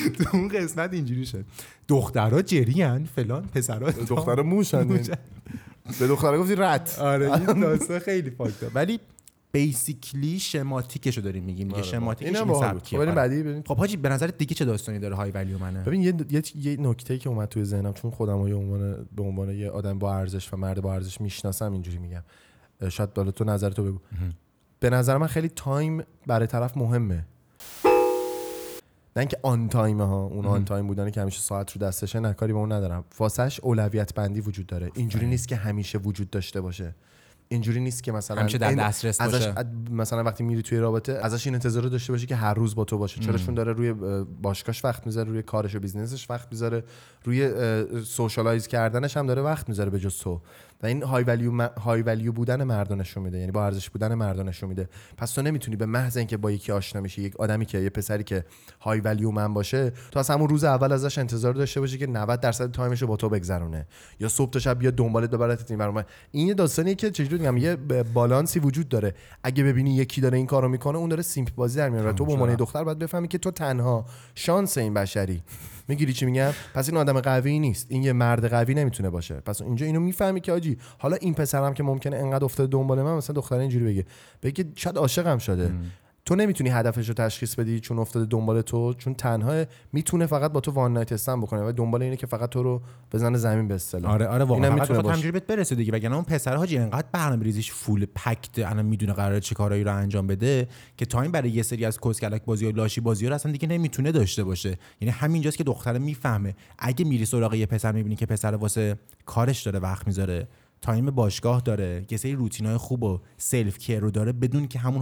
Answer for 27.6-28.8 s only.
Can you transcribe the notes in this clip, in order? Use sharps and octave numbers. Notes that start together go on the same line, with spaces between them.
E4 F#4 A4 B4 G#5 A#5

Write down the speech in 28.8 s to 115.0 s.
نه اینکه on timeه ها اون on time بودن که همیشه ساعت رو دستشه نه کاری به اون ندارم. واسش اولویت بندی وجود داره. اینجوری نیست که همیشه وجود داشته باشه. اینجوری نیست که مثلا همیشه در دسترس باشه. مثلا وقتی میری توی رابطه ازش این انتظار رو داشته باشی که هر روز با تو باشه. چرا؟ چون داره روی اه، باشگاهش وقت می‌ذاره روی کارش و businessش وقت می‌ذاره. روی socialize کردنش هم داره وقت می‌ذاره به جز تو. و این های ولیو های ولیو بودن مردو نشون میده. یعنی با ارزش بودن مردو نشون میده. پس تو نمی‌تونی به محض اینکه با یکی آشنا میشی یک آدمی که یه پسری که high value man باشه تو از همون روز اول ازش انتظار داشته باشی که 90 درصد timeش رو با تو بگذرونه. یا صبح تا شب بیاد دنبالت ببرت این برام این یه داستانیه که چجوری میگم یه balanceی وجود داره. اگه ببینی یکی داره این کارو می‌کنه اون داره simp بازی در میاره. تو به عنوان دختر باید بفهمی که تو تنها شانس این بشری. می‌گیری چی میگم؟ پس این آدم قوی نیست. این یه مرد قوی نمی‌تونه باشه. پس اینجا اینو می‌فهمی که آجی حالا این پسرم که ممکنه انقدر افتاده دنبال من مثلا دختر اینجوری بگه. بگه شاید عاشقم شده. تو نمی‌تونی هدفش رو تشخیص بدی چون افتاده دنبال تو چون تنها می‌تونه فقط با تو one night stand بکنه و دنبال اینه که فقط تو رو بزنه زمین به اصطلاح. آره آره واقعا. فقط می‌تونه. همجوری بهت برسه دیگه. وگرنه اون پسر حاجی انقدر برنامه ریزیش full packed الان می‌دونه قراره چه کارایی رو انجام بده که time برای یه سری از کسکلک بازی و لاشی بازی رو اصلا دیگه نمی‌تونه داشته باشه. یعنی همینجاست که دختره می‌فهمه. اگه میری سراغ یه پسر می‌بینی که پسر واسه کارش داره وقت می‌ذاره time باشگاه داره یه سری routineای خوب و self care رو داره بدون که همون